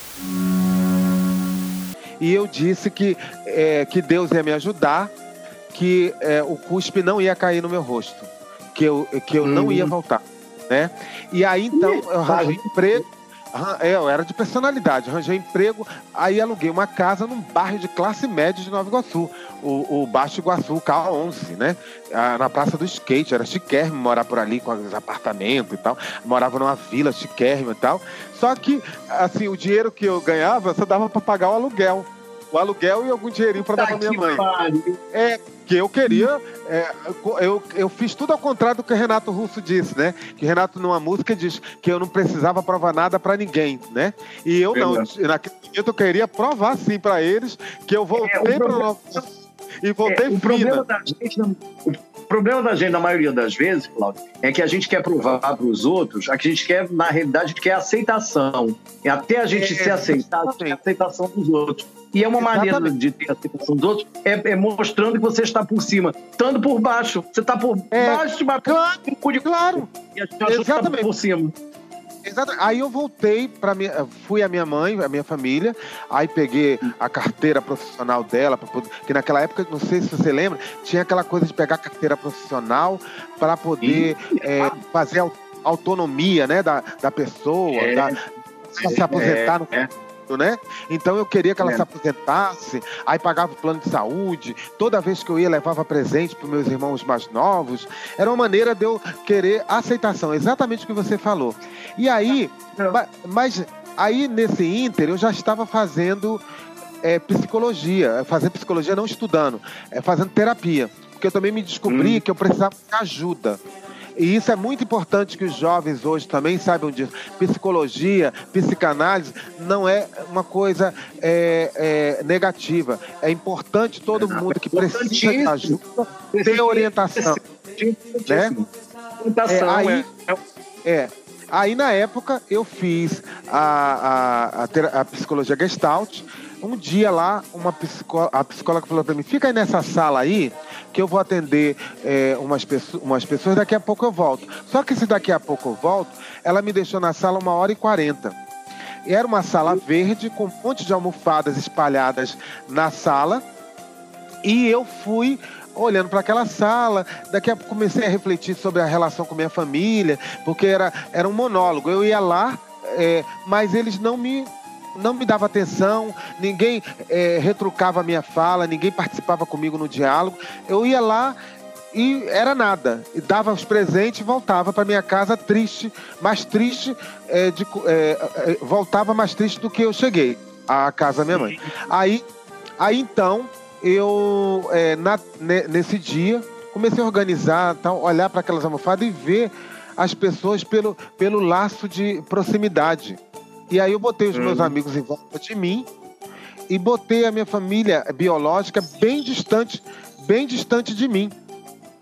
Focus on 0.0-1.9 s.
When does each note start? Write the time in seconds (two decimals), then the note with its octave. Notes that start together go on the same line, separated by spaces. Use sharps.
0.18 F#3 C#4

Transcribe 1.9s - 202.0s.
E eu disse que, é, que Deus ia me ajudar que é, o cuspe não ia cair no meu rosto, que eu, que eu não ia uhum. voltar, né? E aí então eu arranjei emprego, é, eu era de personalidade, arranjei emprego, aí aluguei uma casa num bairro de classe média de Nova Iguaçu, o, o Baixo Iguaçu, K11, né? Na Praça do Skate, era chiquérrimo morar por ali com os apartamentos e tal. Morava numa vila chiquérrima e tal. Só que, assim, o dinheiro que eu ganhava só dava para pagar o aluguel o aluguel e algum dinheirinho para dar pra minha mãe. É, que eu queria. É, eu, eu fiz tudo ao contrário do que o Renato Russo disse, né? Que Renato, numa música, diz que eu não precisava provar nada para ninguém, né? E eu não. Naquele momento eu queria provar sim para eles que eu voltei é, para Nova e voltei é, o problema da gente o problema da gente na maioria das vezes Cláudio é que a gente quer provar para os outros a que a gente quer na realidade que é aceitação. É até a gente é, se aceitar a aceitação dos outros. E é uma Exatamente. maneira de ter aceitação dos outros é, é, mostrando que você está por cima estando por baixo. Você está por é, baixo mas claro, claro. e a gente está por cima Exato. Aí eu voltei para minha, fui a minha mãe, a minha família, aí peguei a carteira profissional dela, poder, que naquela época, não sei se você lembra, tinha aquela coisa de pegar a carteira profissional para poder é, fazer a autonomia, né, da, da pessoa, é, da, se aposentar é, no é né? Então eu queria que ela é. se aposentasse, aí pagava o plano de saúde, toda vez que eu ia levava presente para meus irmãos mais novos. Era uma maneira de eu querer aceitação, exatamente o que você falou. E aí, mas aí nesse ínter eu já estava fazendo é, psicologia, fazendo psicologia não estudando, é, fazendo terapia, porque eu também me descobri hum. que eu precisava de ajuda. E isso é muito importante que os jovens hoje também saibam disso. Psicologia, psicanálise não é uma coisa é, é, negativa. É importante todo mundo que precisa de ajuda ter orientação. Né? Orientação, é, aí, é. é. Aí, na época, eu fiz a, a, a, a psicologia Gestalt. Um dia lá, uma a psicóloga falou para mim: fica aí nessa sala aí, que eu vou atender é, umas, pessoas, umas pessoas, daqui a pouco eu volto. Só que se daqui a pouco eu volto, ela me deixou na sala uma hora e quarenta. Era uma sala verde com um monte de almofadas espalhadas na sala. E eu fui olhando para aquela sala. Daqui a pouco comecei a refletir sobre a relação com minha família, porque era, era um monólogo. Eu ia lá, é, mas eles não me não me dava atenção, ninguém é, retrucava a minha fala, ninguém participava comigo no diálogo. Eu ia lá e era nada. E dava os presentes e voltava para minha casa triste, mais triste, é, de, é, voltava mais triste do que eu cheguei à casa da minha mãe. Aí, aí então, eu, na, nesse dia, comecei a organizar, tal, olhar para aquelas almofadas e ver as pessoas pelo, pelo laço de proximidade. E aí eu botei os meus uhum. amigos em volta de mim e botei a minha família biológica bem distante, bem distante de mim.